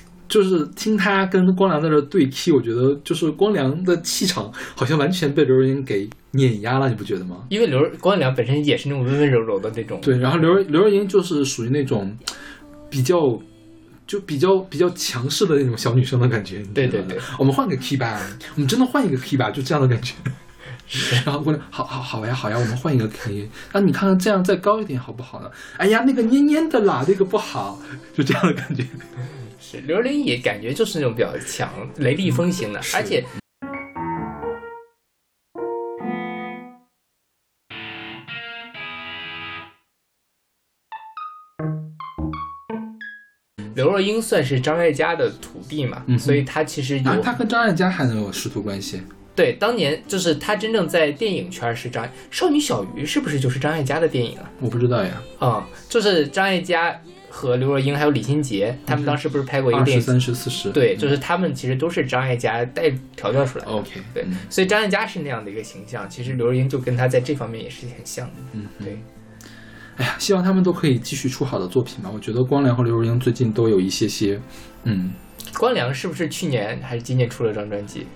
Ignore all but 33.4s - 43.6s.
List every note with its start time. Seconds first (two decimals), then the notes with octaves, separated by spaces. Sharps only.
33.62 C#4
33.74 C#7
33.96 E2
34.17 D2
34.42 A#4
35.55 F4 A#4
36.00 F3 A3 B3
37.71 A2 D3
38.29 A#3
38.75 E4 G#4
40.92 A5
41.17 D#6
41.59 D#3
42.00 C6
42.18 D#2
42.33 C#6
42.70 A3
43.01 G#6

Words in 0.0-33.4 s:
就是听他跟光良在这对 key，我觉得就是光良的气场好像完全被刘若英给碾压了，你不觉得吗？因为刘光良本身也是那种温温柔柔的那种，对，然后刘若刘若英就是属于那种比较。就比较比较强势的那种小女生的感觉，对对对，我们换个 key 吧，我们真的换一个 key 吧，就这样的感觉。然后过来，好好好呀好呀，我们换一个 key。那你看看这样再高一点好不好呢？哎呀，那个蔫蔫的啦，那个不好，就这样的感觉。是刘若英也感觉就是那种比较强雷厉风行的，而且